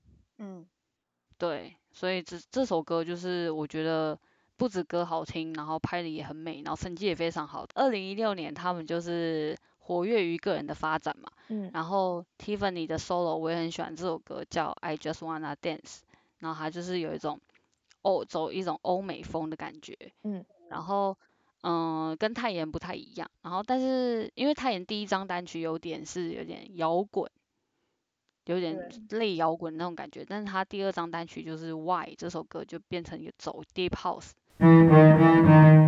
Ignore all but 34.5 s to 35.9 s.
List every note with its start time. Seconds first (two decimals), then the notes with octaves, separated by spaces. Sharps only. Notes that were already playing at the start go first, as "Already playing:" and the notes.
34.61 E3
34.90 D#3
35.18 E3
35.47 D#3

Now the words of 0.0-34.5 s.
嗯，对，所以这这首歌就是我觉得不止歌好听，然后拍的也很美，然后成绩也非常好。二零一六年他们就是活跃于个人的发展嘛，嗯，然后 Tiffany 的 solo 我也很喜欢这首歌，叫 I Just Wanna Dance，然后它就是有一种欧走一种欧美风的感觉，嗯，然后嗯跟泰妍不太一样，然后但是因为泰妍第一张单曲有点是有点摇滚，有点类摇滚那种感觉，但是他第二张单曲就是 Why 这首歌就变成一个走 Deep House，